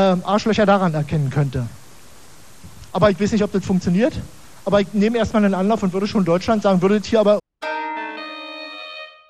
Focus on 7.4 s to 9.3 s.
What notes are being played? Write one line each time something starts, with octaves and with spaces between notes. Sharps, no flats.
D4 D#4 A#4 A#5
A3
D#5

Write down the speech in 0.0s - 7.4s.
Arschlöcher daran erkennen könnte. Aber ich weiß nicht, ob das funktioniert. Aber ich nehme erstmal einen Anlauf und würde schon Deutschland sagen, würde das hier aber